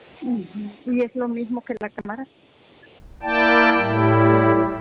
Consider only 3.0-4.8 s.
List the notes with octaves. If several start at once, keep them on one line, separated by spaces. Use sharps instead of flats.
A#3 E4 D5 G5 A5
A2 G3 E4